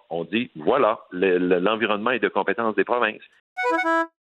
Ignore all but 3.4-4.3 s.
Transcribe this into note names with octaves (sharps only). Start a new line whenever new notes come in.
F#5
B4
E4
F#5
E4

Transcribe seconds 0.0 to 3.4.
On dit voilà, l'environnement est de compétence des provinces.